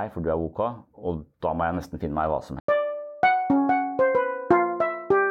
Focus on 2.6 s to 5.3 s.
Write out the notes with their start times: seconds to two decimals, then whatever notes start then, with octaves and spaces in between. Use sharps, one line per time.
2.68 D5
3.23 F#5
3.50 C#4
3.69 F#5
3.99 C5
4.15 B4
4.51 F4
4.80 E5
5.10 G4